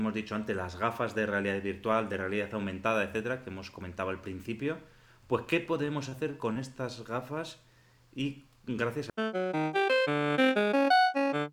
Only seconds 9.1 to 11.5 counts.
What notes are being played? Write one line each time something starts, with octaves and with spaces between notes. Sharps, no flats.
A3
F#3
D#3
G4
C5
D3
C4
G#3
C#4
F#5
C#4
D3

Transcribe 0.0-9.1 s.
hemos dicho antes, las gafas de realidad virtual, de realidad aumentada, etcétera, que hemos comentado al principio, pues ¿qué podemos hacer con estas gafas y gracias